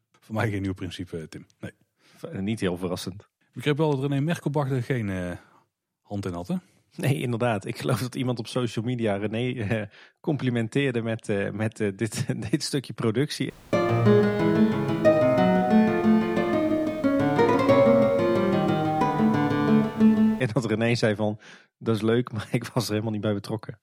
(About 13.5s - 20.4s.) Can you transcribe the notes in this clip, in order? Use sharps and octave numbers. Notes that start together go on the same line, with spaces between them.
F3 D5
A#2
G#3
G#3
E3
A3
C#3
E3
D#3 D#5
C3
F#3
B3
A3
F3
A3
F3
F3 D5
D#4
D#4
D#4
C#4
D3
F3 A#4
C#4 B4
C5
C3 C#5
A#3
A#3
F3
G3
D#3
D#3
D#3
D3 B4
A3
D3
D3
A3
A3
A3
A3